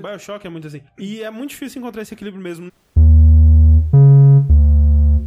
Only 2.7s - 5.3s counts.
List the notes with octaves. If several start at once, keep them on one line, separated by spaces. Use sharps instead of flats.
D#2
C#3
D2